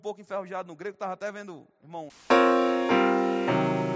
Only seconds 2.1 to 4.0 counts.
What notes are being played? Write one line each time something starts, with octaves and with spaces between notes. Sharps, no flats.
C4 F4 A#4 C#5
G3 C4 F4 A#4
C3 D#3 F#3